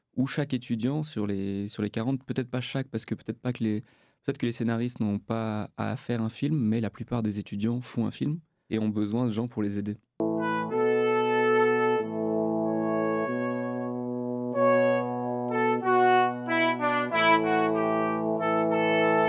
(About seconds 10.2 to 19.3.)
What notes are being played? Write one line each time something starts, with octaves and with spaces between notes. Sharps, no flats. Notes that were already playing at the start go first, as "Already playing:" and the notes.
Already playing: A2 E3
B4
B2 A4
A2 E3
C#5
B2
B2 C#5
A4
B2 F#4
E4
D4
A2 E3 E4
F#4
G4
A2 E3 A4
A4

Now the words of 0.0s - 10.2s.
où chaque étudiant sur les, sur les 40, peut-être pas chaque, parce que peut-être pas que les, peut-être que les scénaristes n'ont pas à faire un film, mais la plupart des étudiants font un film et ont besoin de gens pour les aider.